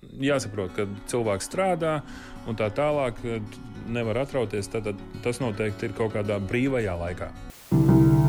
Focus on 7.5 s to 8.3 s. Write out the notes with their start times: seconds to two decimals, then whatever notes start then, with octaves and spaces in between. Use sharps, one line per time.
7.71 C2 D3 D4
7.88 C2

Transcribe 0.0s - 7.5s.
jāsaprot, ka cilvēks strādā un tā tālāk nevar atrauties, tad, tad tas noteikti ir kaut kādā brīvajā laikā.